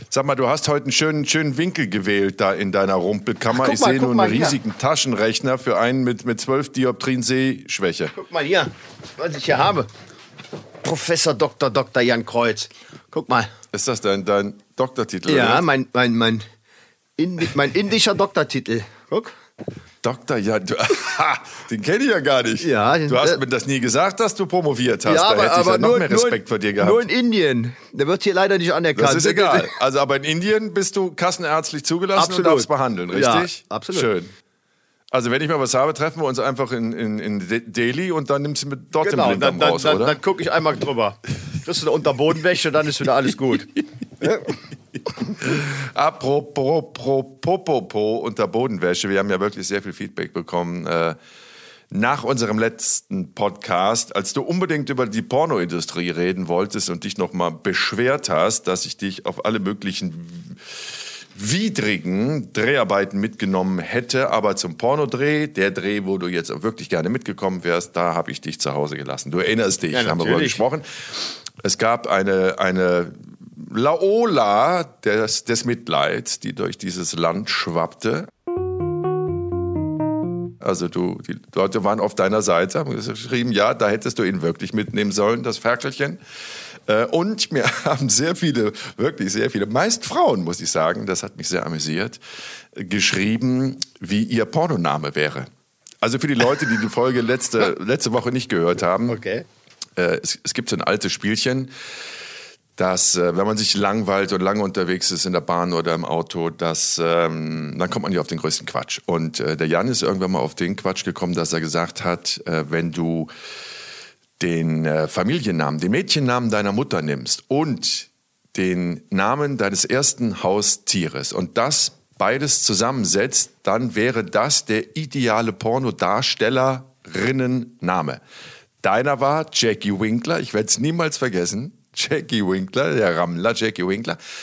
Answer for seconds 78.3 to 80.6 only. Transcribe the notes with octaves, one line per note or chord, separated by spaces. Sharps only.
F4
F#2 F#4
D#3 F4
D#3 F#4
F#2 F4
F#2 F4
D#3 D#4
A#2 D#4
F3 F4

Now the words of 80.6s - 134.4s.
Also du, die Leute waren auf deiner Seite, haben geschrieben, ja, da hättest du ihn wirklich mitnehmen sollen, das Ferkelchen. Äh, Und mir haben sehr viele, wirklich sehr viele, meist Frauen, muss ich sagen, das hat mich sehr amüsiert, geschrieben, wie ihr Pornoname wäre. Also für die Leute, die die Folge letzte, letzte Woche nicht gehört haben, Okay. äh, es, es gibt so ein altes Spielchen, dass äh, wenn man sich langweilt und lange unterwegs ist in der Bahn oder im Auto, dass ähm, dann kommt man ja auf den größten Quatsch. Und äh, der Jan ist irgendwann mal auf den Quatsch gekommen, dass er gesagt hat, äh, wenn du den äh, Familiennamen, den Mädchennamen deiner Mutter nimmst und den Namen deines ersten Haustieres und das beides zusammensetzt, dann wäre das der ideale Pornodarstellerinnenname. Deiner war Jackie Winkler, ich werde es niemals vergessen. Jackie Winkler, der Rammler Jackie Winkler.